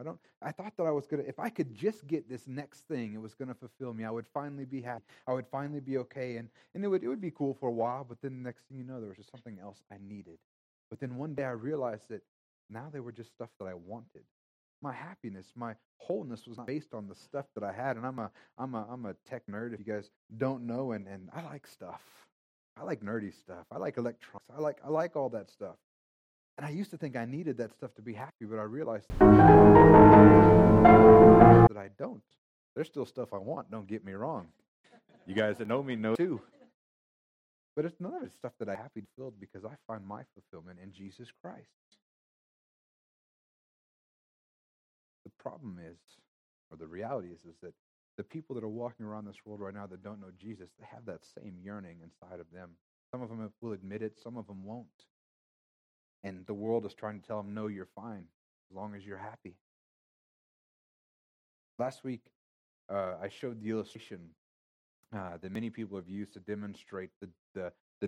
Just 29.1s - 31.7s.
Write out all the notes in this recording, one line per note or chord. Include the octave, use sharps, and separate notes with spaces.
G#2 F#4 F#5
E3 G5
G#4 G#5
G#2
E3 A#4 A#5
G#2 A4 A5
G#2 A4 A5
F3
A2
A2
A2 F4 F5
A2
F3
A#2 F4 F5